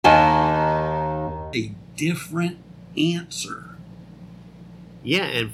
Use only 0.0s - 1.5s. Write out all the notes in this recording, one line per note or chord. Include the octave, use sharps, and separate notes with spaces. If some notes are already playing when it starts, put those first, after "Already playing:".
D#2 D#3 G#5 A5